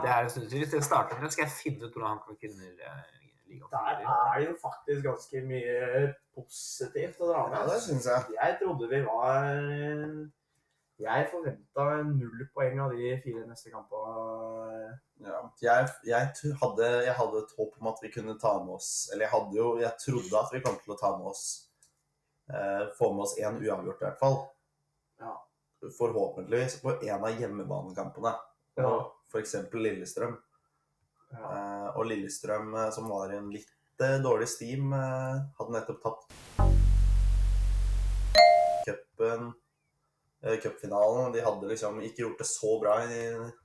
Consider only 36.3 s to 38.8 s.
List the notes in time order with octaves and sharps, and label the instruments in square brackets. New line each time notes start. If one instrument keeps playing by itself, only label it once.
[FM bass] F#1
[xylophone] D#5 F5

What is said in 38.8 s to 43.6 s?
cupen, cupfinalen. De hadde liksom ikke gjort det så bra i